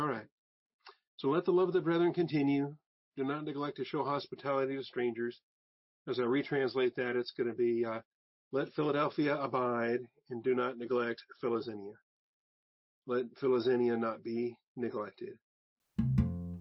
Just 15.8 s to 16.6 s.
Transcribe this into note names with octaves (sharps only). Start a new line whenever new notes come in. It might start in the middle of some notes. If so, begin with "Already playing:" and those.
C2
F2